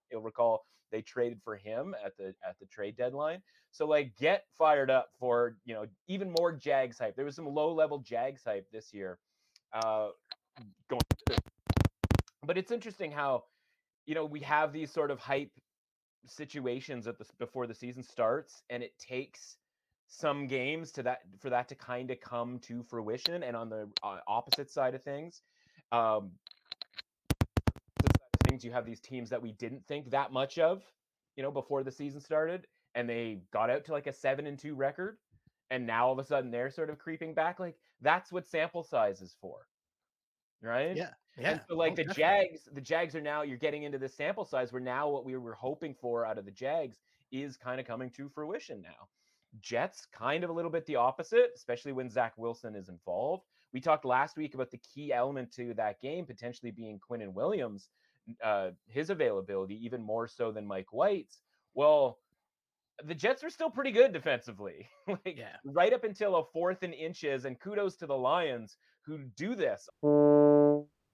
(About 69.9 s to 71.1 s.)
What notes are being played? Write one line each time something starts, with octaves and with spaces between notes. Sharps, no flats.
D3